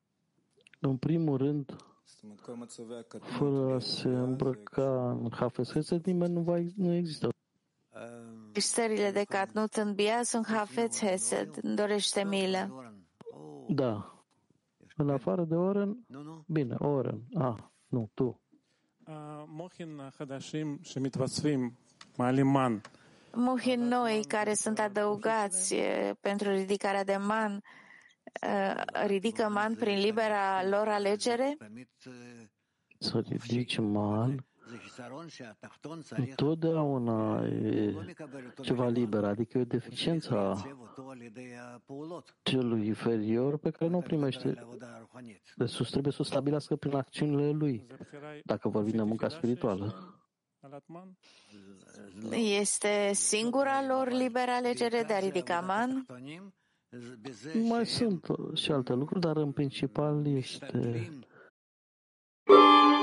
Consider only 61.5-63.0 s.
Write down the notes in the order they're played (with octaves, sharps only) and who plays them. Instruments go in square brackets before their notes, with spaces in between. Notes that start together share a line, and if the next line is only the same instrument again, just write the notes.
[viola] D4 [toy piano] G4 B4 [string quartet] G#4 C6 D6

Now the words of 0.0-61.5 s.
În primul rând, fără a se îmbrăca în Hafez Hesed, nimeni nu, va, nu există. Deci stările de catnut în Bia sunt Hafez Hesed, dorește milă. Da. În afară de Oren? Bine, Oren. Ah, nu, tu. Mohin noi care sunt adăugați pentru ridicarea de man, ridică man prin libera lor alegere? Să ridici man. Întotdeauna e ceva liber, adică e o deficiență a celui inferior pe care nu o primește de sus. Trebuie să o stabilească prin acțiunile lui, dacă vorbim de munca spirituală. Este singura lor liberă alegere de a ridica man? Mai sunt și alte lucruri, dar în principal este